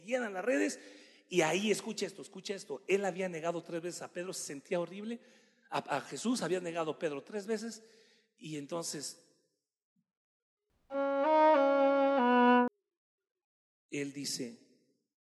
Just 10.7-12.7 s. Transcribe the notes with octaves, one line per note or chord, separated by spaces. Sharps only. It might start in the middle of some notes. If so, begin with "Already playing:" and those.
C#4
D#4
C#4
B3